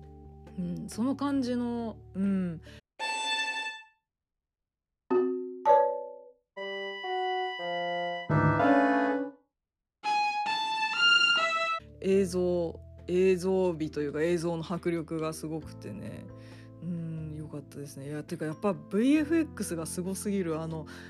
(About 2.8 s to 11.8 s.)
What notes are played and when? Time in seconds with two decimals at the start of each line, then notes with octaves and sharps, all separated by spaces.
3.01 A5
5.10 C4 F#4
5.65 B4 C#5 D5 A5
6.57 G3 B5
7.04 F#4
7.59 F3
8.29 D2 G#2 D#3 E3 D4 D#4 E5
8.59 A3 C#4 D4 G#4 A4 B4 F5
10.04 G#5
10.46 A5
10.96 F6
11.38 E5